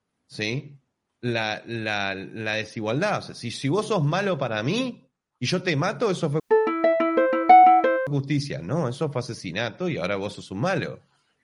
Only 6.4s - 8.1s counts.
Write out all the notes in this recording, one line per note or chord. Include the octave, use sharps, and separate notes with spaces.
A4
E4
E5
E4
C5
E4
F#5
E4
C5